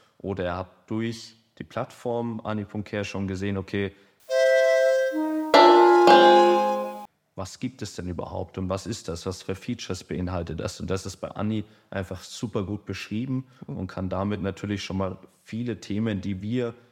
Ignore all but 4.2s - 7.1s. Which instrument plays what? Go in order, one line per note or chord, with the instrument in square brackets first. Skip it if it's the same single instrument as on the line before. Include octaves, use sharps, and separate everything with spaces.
[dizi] C5 [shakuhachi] E5
[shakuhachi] D#4
[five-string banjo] D4 A#4 E5 [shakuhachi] F4 [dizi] G#5
[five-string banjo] G#3 C4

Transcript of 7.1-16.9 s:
was gibt es denn überhaupt und was ist das? Was für Features beinhaltet das? Und das ist bei Anni einfach super gut beschrieben und kann damit natürlich schon mal viele Themen, die wir